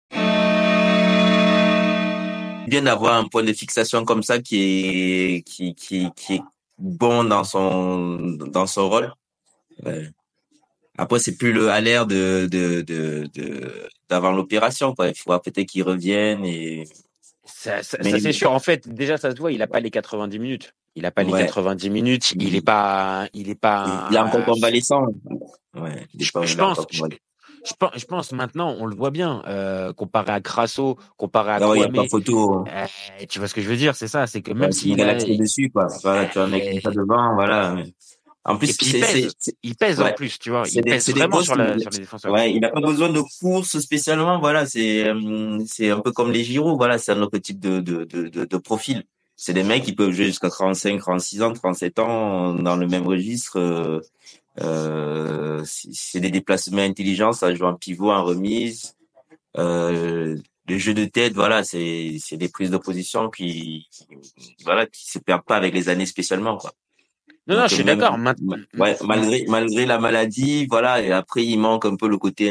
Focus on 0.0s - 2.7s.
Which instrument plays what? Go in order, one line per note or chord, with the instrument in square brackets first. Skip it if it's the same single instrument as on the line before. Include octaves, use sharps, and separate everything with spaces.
[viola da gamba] F#3 A3 D#4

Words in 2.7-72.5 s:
bien d'avoir un point de fixation comme ça qui est qui qui qui est bon dans son dans son rôle. Ouais. Après c'est plus le à l'air de de de de d'avant l'opération quoi. Il faut peut-être qu'il revienne et Ça, ça, Mais- ça, c'est sûr. En fait, déjà, ça se voit, il a pas les 90 minutes. Il a pas les Ouais. 90 minutes. Il est pas, il est pas. il est encore convalescent. Ouais, il est Je, pas- je il est pense, encore je, pense, je pense maintenant, on le voit bien, euh, comparé à Crasso, comparé à Non, il y a pas photo. Euh, tu vois ce que je veux dire, c'est ça, c'est que même s'il s'il a, a dessus, quoi. Voilà, tu as un mec comme ça devant, voilà. En plus, il pèse, il pèse en plus, tu vois. Il pèse vraiment sur, la, sur les défenseurs. Ouais, il n'a pas besoin de course spécialement. Voilà, c'est euh, c'est un peu comme les Giroud. Voilà, c'est un autre type de de de, de, profil. C'est des mecs qui peuvent jouer jusqu'à 35, 36 ans, 37 ans dans le même registre. Euh, c'est des déplacements intelligents, ça joue en pivot, en remise. Euh, le jeu de tête, voilà, c'est c'est des prises de position qui, voilà qui se perdent pas avec les années spécialement quoi. Non, non, je suis d'accord. Ouais, malgré malgré la maladie, voilà, et après il manque un peu le côté